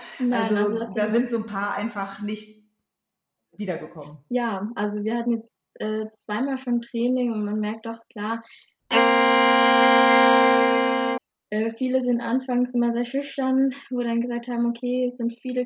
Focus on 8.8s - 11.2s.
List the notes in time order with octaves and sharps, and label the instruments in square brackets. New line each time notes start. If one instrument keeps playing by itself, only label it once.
[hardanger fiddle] A#3 C4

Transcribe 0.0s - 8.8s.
Nein, also, also da sind so ein paar einfach nicht wiedergekommen. Ja, also wir hatten jetzt äh, zweimal schon Training und man merkt auch klar,